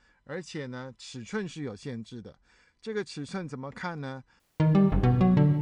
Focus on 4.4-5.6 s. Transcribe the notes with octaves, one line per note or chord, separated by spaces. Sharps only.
D#3
G3
F#1
B2
F#3
D3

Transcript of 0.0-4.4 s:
而且呢尺寸是有限制的。这个尺寸怎么看呢？